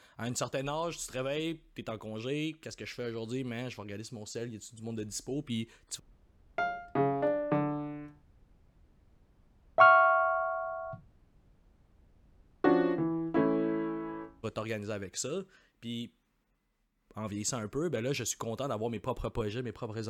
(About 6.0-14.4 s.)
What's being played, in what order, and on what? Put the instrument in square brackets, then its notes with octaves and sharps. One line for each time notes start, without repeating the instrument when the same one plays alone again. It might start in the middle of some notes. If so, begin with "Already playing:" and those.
[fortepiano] F5
C#3
D4
D3
[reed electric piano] E5 F#5 C#6 F6
[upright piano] F3 C#4 D4 F#4
E3
E3 A3 C#4 E4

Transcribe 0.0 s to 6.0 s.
À un certain âge, tu te réveilles, t'es en congé, qu'est-ce que je fais aujourd'hui, man, je vais regarder sur mon sel, y a-tu du monde de dispo, puis tu